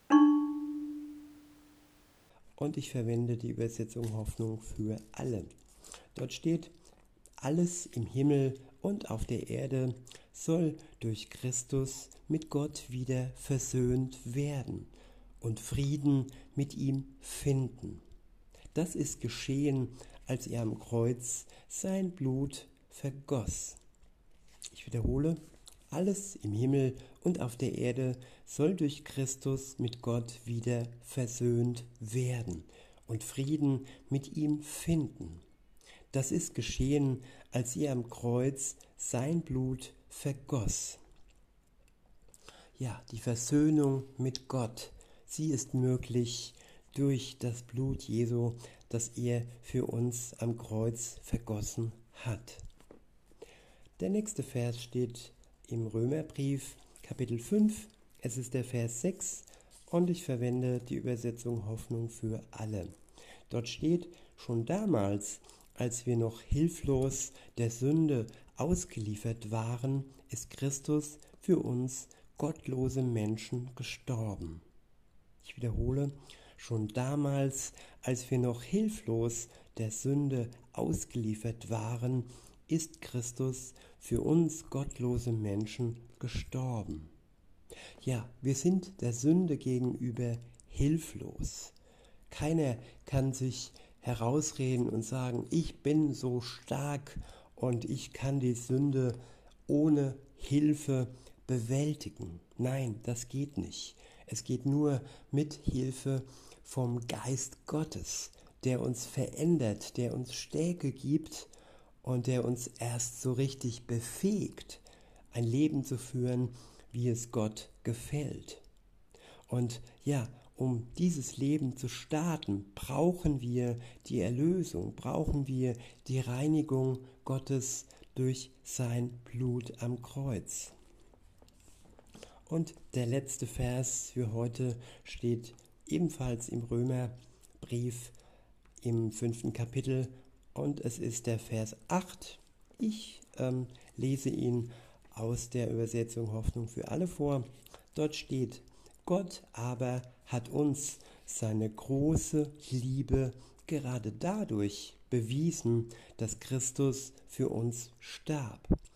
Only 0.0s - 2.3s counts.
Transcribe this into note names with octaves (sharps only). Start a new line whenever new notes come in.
D4 D#4 C#6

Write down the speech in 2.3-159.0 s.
und ich verwende die Übersetzung Hoffnung für alle. Dort steht, alles im Himmel und auf der Erde soll durch Christus mit Gott wieder versöhnt werden und Frieden mit ihm finden. Das ist geschehen, als er am Kreuz sein Blut vergoss. Ich wiederhole, alles im Himmel und auf der Erde soll durch Christus mit Gott wieder versöhnt werden und Frieden mit ihm finden. Das ist geschehen, als er am Kreuz sein Blut vergoss. Ja, die Versöhnung mit Gott, sie ist möglich durch das Blut Jesu, das er für uns am Kreuz vergossen hat. Der nächste Vers steht im Römerbrief Kapitel 5. Es ist der Vers 6 und ich verwende die Übersetzung Hoffnung für alle. Dort steht, schon damals, als wir noch hilflos der Sünde ausgeliefert waren, ist Christus für uns gottlose Menschen gestorben. Ich wiederhole, schon damals, als wir noch hilflos der Sünde ausgeliefert waren, ist Christus für uns gottlose Menschen gestorben. Ja, wir sind der Sünde gegenüber hilflos. Keiner kann sich herausreden und sagen, ich bin so stark und ich kann die Sünde ohne Hilfe bewältigen. Nein, das geht nicht. Es geht nur mit Hilfe vom Geist Gottes, der uns verändert, der uns Stärke gibt und der uns erst so richtig befähigt, ein Leben zu führen, wie es Gott gefällt. Und ja, um dieses Leben zu starten, brauchen wir die Erlösung, brauchen wir die Reinigung Gottes durch sein Blut am Kreuz. Und der letzte Vers für heute steht ebenfalls im Römerbrief im fünften Kapitel und es ist der Vers 8. Ich ähm, lese ihn aus der Übersetzung Hoffnung für alle vor. Dort steht, Gott aber hat uns seine große Liebe gerade dadurch bewiesen, dass Christus für uns starb,